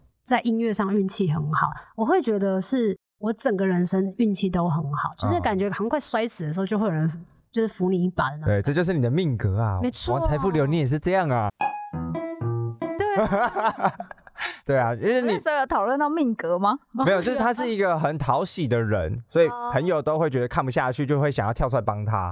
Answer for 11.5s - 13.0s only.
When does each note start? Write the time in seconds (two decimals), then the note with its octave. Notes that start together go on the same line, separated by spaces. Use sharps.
11.61 G#5
11.93 E2
12.15 E4
12.41 A#2
12.82 E4